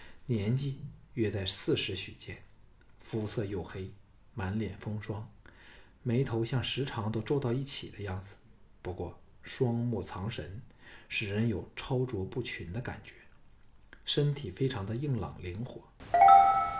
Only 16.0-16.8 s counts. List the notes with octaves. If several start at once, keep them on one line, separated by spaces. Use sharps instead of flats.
F5
G5
E6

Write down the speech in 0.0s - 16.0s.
年纪约在四十许间，肤色黝黑，满脸风霜，眉头像时常都皱到一起的样子。不过双目藏神，使人有超卓不群的感觉。身体非常的硬朗灵活，